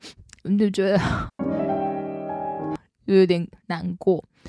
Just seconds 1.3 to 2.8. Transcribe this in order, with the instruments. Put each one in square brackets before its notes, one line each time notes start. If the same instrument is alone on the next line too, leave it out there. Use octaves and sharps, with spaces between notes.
[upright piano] D#3 G3 C#4 C#5
D#5
E5
G5
G#5
D#3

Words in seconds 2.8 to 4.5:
又有点难过。